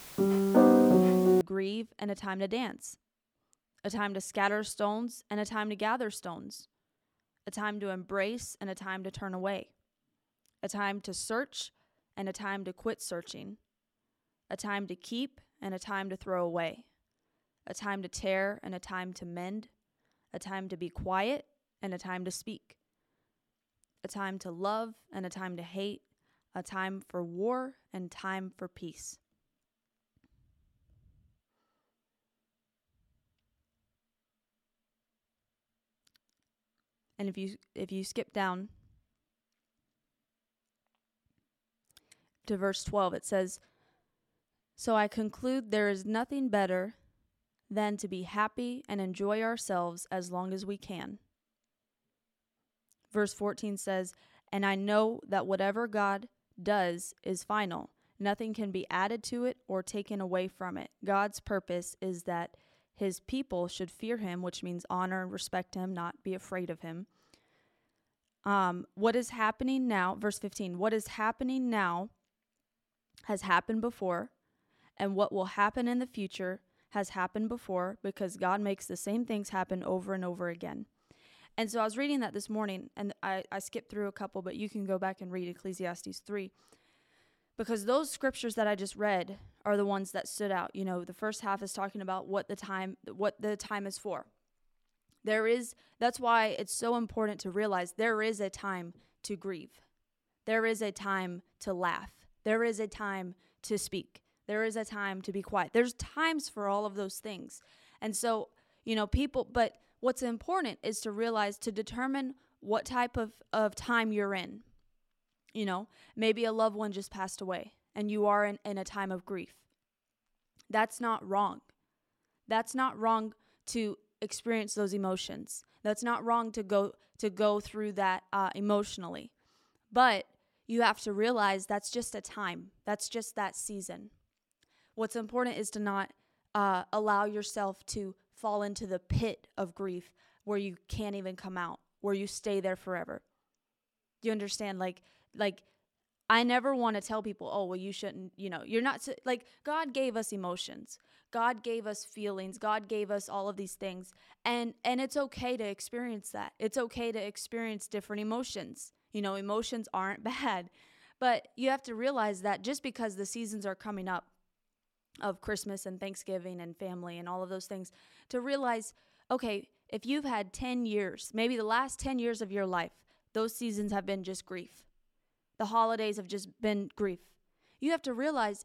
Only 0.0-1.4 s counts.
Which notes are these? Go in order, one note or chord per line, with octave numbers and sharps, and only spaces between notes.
G3
B3 D#4 G4 C5
F#3
F#4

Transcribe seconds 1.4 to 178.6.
grieve and a time to dance, a time to scatter stones and a time to gather stones, a time to embrace and a time to turn away a time to search and a time to quit searching, a time to keep and a time to throw away, a time to tear and a time to mend, a time to be quiet and a time to speak, a time to love and a time to hate, a time for war and time for peace. And if you if you skip down to verse 12, it says, "So I conclude there is nothing better than to be happy and enjoy ourselves as long as we can." Verse 14 says, And I know that whatever God does is final. Nothing can be added to it or taken away from it. God's purpose is that his people should fear him, which means honor and respect him, not be afraid of him. Um, what is happening now, verse 15, what is happening now has happened before, and what will happen in the future has happened before because God makes the same things happen over and over again. And so I was reading that this morning, and I, I skipped through a couple, but you can go back and read Ecclesiastes 3 because those scriptures that I just read are the ones that stood out. You know, the first half is talking about what the time what the time is for. There is that's why it's so important to realize there is a time to grieve. There is a time to laugh. There is a time to speak. There is a time to be quiet. There's times for all of those things. And so, you know, people, but what's important is to realize to determine what type of, of time you're in. You know, maybe a loved one just passed away and you are in, in a time of grief. That's not wrong. That's not wrong to experience those emotions. That's not wrong to go to go through that uh, emotionally. But you have to realize that's just a time, that's just that season. What's important is to not uh, allow yourself to fall into the pit of grief where you can't even come out, where you stay there forever. You understand? Like, like, I never want to tell people, oh, well, you shouldn't, you know, you're not, like, God gave us emotions. God gave us feelings. God gave us all of these things. And, and it's okay to experience that. It's okay to experience different emotions. You know, emotions aren't bad. But you have to realize that just because the seasons are coming up of Christmas and Thanksgiving and family and all of those things, to realize, okay, if you've had 10 years, maybe the last 10 years of your life, those seasons have been just grief. The holidays have just been grief. You have to realize